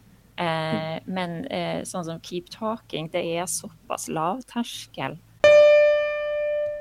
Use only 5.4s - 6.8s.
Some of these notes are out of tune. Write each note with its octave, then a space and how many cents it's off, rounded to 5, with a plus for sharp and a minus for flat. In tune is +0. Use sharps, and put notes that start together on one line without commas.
D5 +15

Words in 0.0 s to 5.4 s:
Eh, men eh, sånn som Keep Talking, det er såpass lavterskel.